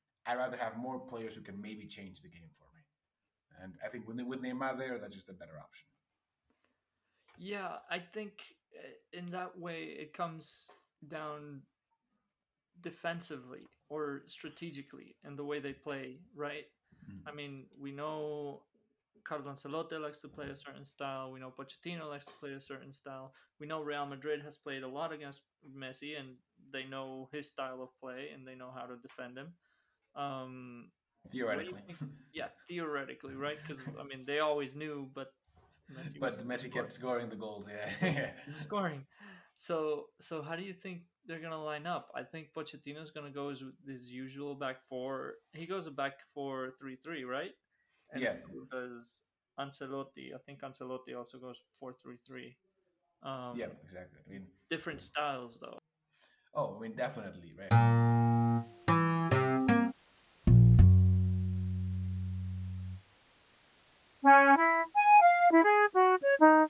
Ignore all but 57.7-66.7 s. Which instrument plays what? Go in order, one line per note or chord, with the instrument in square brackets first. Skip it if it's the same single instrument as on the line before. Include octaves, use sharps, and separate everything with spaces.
[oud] A#2
E3
C3
A#3
[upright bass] A#1
F#2
[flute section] C#4
E4
G#5
F5
E4
G#4
F#4
C#5
D#4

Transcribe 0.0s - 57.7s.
I'd rather have more players who can maybe change the game for me. And I think with with Neymar there, that's just a better option. Yeah, I think uh, in that way it comes down defensively or strategically in the way they play, right? Mm-hmm. I mean, we know Carlo Ancelotti likes to play a certain style. We know Pochettino likes to play a certain style. We know Real Madrid has played a lot against Messi, and they know his style of play and they know how to defend him. Um, Theoretically. Yeah, theoretically, right? Because I mean, they always knew, but Messi but Messi kept scoring the goals. Yeah, scoring. So, so how do you think they're gonna line up? I think Pochettino's gonna go as his usual back four. He goes a back four three three, right? And yeah. Because Ancelotti, I think Ancelotti also goes four three three. Um, yeah, exactly. I mean, different styles though. Oh, I mean, definitely, right?